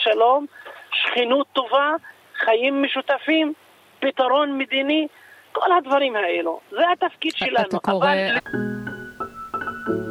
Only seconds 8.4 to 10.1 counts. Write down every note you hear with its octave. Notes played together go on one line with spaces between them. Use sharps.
G#6
B2 G#3 F#6
F#6
E6
E6
F#6
E6
A2 F#3 A3 F#6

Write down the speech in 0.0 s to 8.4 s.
שלום, שכנות טובה, חיים משותפים, פתרון מדיני, כל הדברים האלו. זה התפקיד שלנו. אתה קורא, אבל